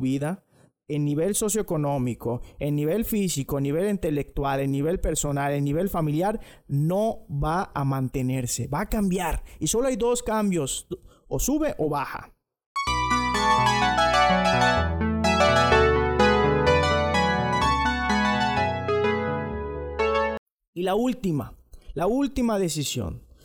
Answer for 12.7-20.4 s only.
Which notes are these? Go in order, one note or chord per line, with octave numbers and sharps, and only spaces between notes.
C#6
B1 B5 D6
B3 B5 D6
G#3 A5 C#6
A5 C#6
B2
G#5 B5
B1 F#5 A5
E5 G#5
B1
D5 F#5
F#3
E5 G#5
B2
F#5 A5
E2
A3
F#3 E5 G#5
D5 F#5
B2
E5 G#5
D2 F#4 A4
B3
G#3 G#4 B4
D3
E2 B4 D5
D5 F#5
A3
F#3 G#5 B5
B2
B5
C#2 A5 C#6
B3 F#5 A5
G#3 G#5 B5
F#5 A5
B2
F#5 A5
F#2 E5 G#5
F#2
G#4
A3 G#4 B4
D3
D2
D2
A3 A4 C#5
A4 C#5